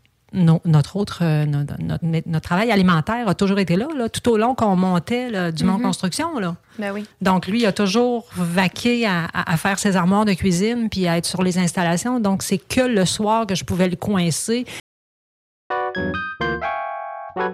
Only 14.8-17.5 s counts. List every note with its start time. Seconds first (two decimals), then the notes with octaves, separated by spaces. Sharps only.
15.70 F#4 B4 D5
15.95 E2 G2 F#3 G#6
16.14 D#6 G6
16.40 D2 E3 A#3 F4 C6 G6
16.62 E5 F5 G5 G#5 C#6
17.36 F#3 F#4 G4 A4 B4 G#6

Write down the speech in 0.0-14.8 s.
No- notre autre euh, no- notre, notre travail alimentaire a toujours été là, là tout au long qu'on montait là, du Mont Mhm. Construction. Là. Ben oui. Donc, lui, il a toujours vaqué à, à- à faire ses armoires de cuisine puis à être sur les installations. Donc, c'est que le soir que je pouvais le coincer,